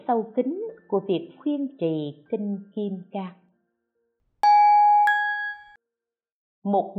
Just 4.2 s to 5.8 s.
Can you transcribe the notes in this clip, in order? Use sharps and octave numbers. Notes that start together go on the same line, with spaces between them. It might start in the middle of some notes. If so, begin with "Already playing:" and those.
G#5
G#6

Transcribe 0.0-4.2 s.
sâu kín của việc khuyên trì kinh kim cang.